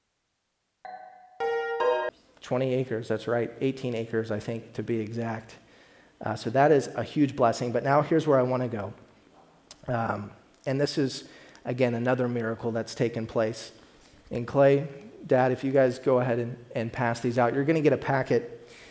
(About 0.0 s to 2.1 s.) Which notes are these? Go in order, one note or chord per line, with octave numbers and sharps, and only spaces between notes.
F#5
A#4 G5
F#4 B4 D5 D#5 A#5